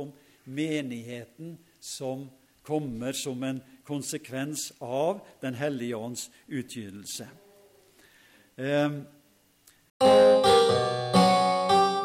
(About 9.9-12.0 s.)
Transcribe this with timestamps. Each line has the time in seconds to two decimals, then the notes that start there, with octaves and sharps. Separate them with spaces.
10.01 G#3 C4
10.44 G4 A#4 B4
10.69 B2
11.14 F#3 B3 C#4 F#5
11.69 G4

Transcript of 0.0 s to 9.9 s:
om menigheten som kommer som en konsekvens av Den hellige ånds utgytelse. Eh,